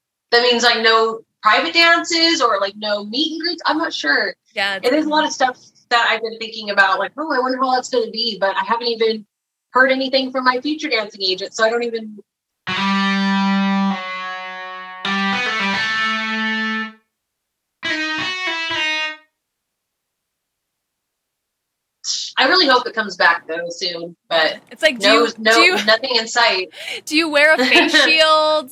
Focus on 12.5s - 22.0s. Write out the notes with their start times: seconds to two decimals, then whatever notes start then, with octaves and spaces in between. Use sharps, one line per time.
12.69 F#3
12.76 G3
13.90 F#3
15.05 G3
15.33 B3
15.46 A3
15.60 G3
15.74 A3
17.85 E4
17.90 D#4
18.18 F#4
18.47 E4
18.71 E4
18.75 D#4